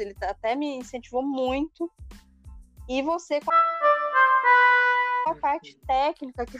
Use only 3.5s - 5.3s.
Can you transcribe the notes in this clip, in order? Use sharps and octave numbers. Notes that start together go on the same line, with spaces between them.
E5
D5
C5
B4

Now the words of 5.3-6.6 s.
a parte técnica, que